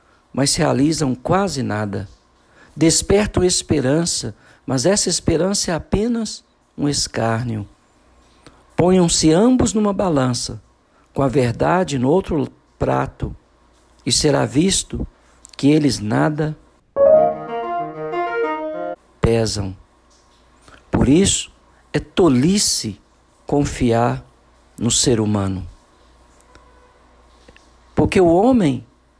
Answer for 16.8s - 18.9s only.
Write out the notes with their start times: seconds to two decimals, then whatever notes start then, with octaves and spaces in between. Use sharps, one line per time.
16.96 C#5
17.06 D#5
17.14 D#3 F5
17.30 D#3
17.46 A#3
17.62 F4
17.77 D#3
17.93 D#3
18.10 F4
18.25 A#4
18.41 D#4
18.56 D#4
18.72 F3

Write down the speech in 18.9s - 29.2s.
pesam. Por isso, é tolice confiar no ser humano. Porque o homem